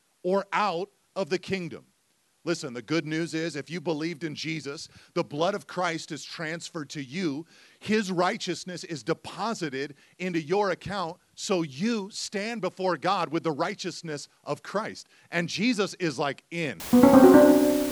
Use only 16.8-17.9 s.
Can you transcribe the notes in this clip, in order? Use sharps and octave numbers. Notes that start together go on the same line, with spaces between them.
B3
C#4
C4
F#4
D4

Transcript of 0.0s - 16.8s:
or out of the kingdom. Listen, the good news is if you believed in Jesus, the blood of Christ is transferred to you, his righteousness is deposited into your account, so you stand before God with the righteousness of Christ. And Jesus is like in.